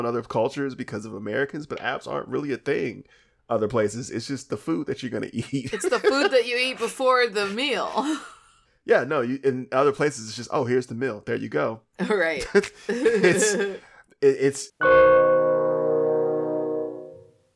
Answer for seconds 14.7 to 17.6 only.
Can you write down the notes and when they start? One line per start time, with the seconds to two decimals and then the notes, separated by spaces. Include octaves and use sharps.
14.81 B2 D#3 C5 C#6 F#6